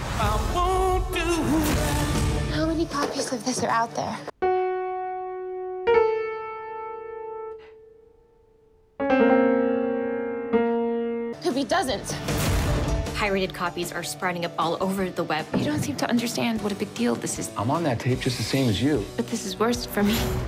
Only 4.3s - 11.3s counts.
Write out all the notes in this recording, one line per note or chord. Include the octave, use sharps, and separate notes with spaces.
F#4
A#4
A4
C#4
C4
A#3
C4
A#3